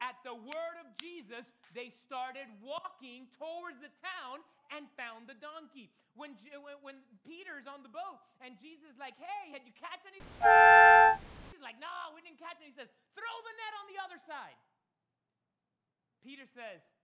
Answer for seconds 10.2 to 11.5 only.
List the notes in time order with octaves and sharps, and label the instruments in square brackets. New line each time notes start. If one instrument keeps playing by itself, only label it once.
[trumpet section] A4 F5 G5 A5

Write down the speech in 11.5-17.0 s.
He's like, no, we didn't catch any. He says, throw the net on the other side. Peter says,